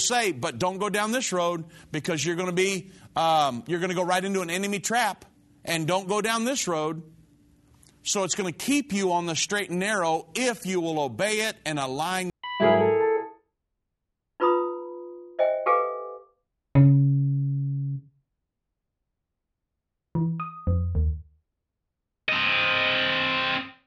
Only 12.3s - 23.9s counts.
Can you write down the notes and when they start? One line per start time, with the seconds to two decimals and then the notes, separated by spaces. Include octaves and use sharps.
12.44 B5
12.60 G#2 F#3 G3 E4 G#4 A#4
12.81 A4
13.01 A5
14.40 D#4 F4 B4 A#5 B5 D#6
15.39 C5 D#5 E5 G5 G#5
15.66 G4 A4 B4 F5 G#5 D6
16.75 C#3
20.15 E3
20.40 D#6
20.67 F2
20.95 D#2
22.29 C4 D#5